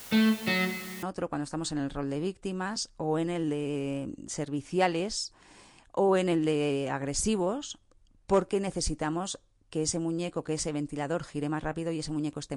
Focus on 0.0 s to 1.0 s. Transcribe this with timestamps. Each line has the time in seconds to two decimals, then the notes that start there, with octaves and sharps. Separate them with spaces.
0.12 A3
0.47 F#3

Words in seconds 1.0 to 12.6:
otro, cuando estamos en el rol de víctimas o en el de serviciales o en el de agresivos, porque necesitamos que ese muñeco, que ese ventilador gire más rápido y ese muñeco esté